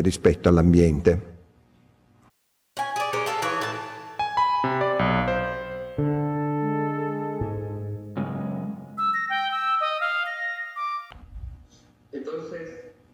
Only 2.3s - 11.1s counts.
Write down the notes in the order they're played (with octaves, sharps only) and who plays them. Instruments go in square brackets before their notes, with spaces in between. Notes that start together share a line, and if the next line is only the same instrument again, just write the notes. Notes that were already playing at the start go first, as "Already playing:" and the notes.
[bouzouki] C#4 G#5
G#4 D5
G#3 C#4 A#4 C5
F4 A4 D5 F5
E3 G#4 C#5
A2 A5
[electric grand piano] G#5
B5
C3
D5
B1
C5
[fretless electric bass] D3 [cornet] A4
[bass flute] G#3
[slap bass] G#2
[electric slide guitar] F#2 C#3 G#3
[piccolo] E6
A#6
G5
E6
D#5
F5
A#6
D6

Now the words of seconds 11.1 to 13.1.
Entonces,